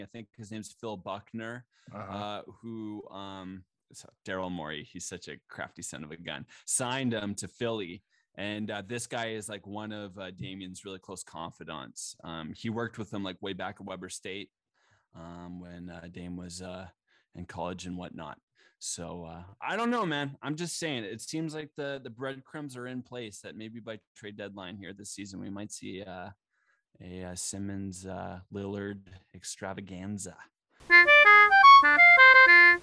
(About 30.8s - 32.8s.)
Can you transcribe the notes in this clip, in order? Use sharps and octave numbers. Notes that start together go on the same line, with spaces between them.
F4
D5
G#4
G5
C#6
D4
F5
C5
C5
F4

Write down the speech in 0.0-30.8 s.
I think his name's Phil Beckner, uh-huh. uh, who um so Daryl Morey. He's such a crafty son of a gun. Signed him to Philly, and uh, this guy is like one of uh, Damian's really close confidants. Um, he worked with him like way back at Weber State um, when uh, Dame was uh, in college and whatnot. So uh, I don't know, man. I'm just saying it seems like the the breadcrumbs are in place that maybe by trade deadline here this season we might see uh, a, Simmons uh, Lillard extravaganza.